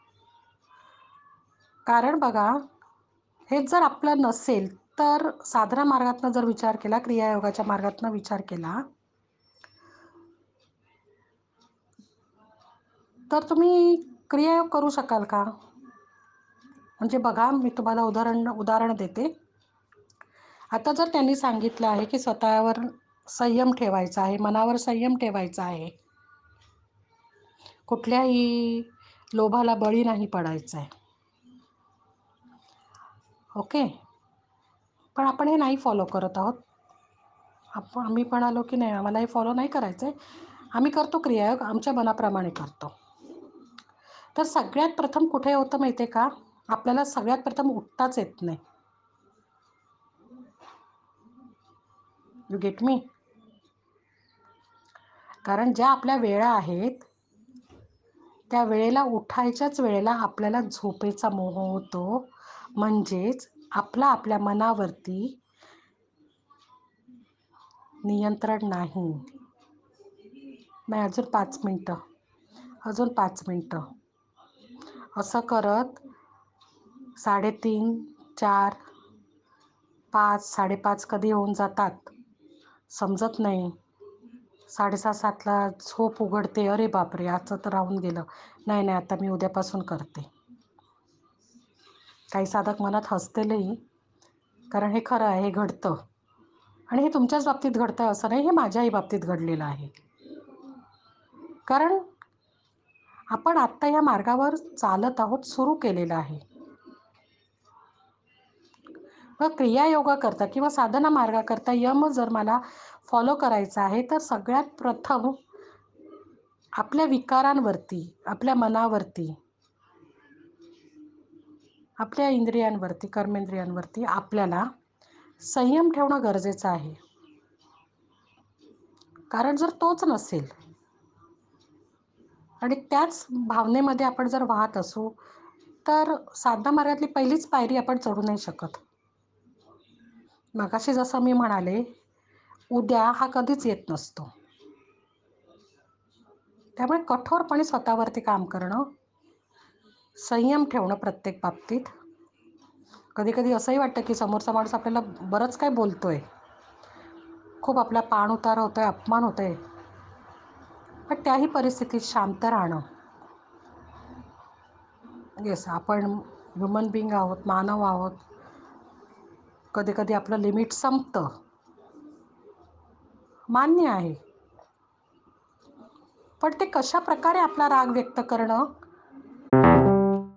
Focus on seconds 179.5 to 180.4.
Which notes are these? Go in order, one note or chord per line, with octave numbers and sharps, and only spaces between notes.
C3
E2
C3
G3